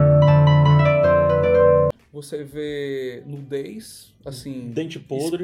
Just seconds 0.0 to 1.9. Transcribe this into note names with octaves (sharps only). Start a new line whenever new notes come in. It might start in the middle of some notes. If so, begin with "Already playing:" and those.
Already playing: F2 D3 A3
B5
F2 A5
B5
D3 A3 B5
E5
D5
F2 C5
B4
D3 A3 D5
C5